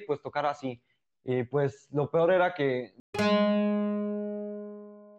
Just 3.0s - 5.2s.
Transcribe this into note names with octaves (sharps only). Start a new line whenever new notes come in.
G#3 G#4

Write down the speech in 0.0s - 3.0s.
pues tocar así. Y pues lo peor era que,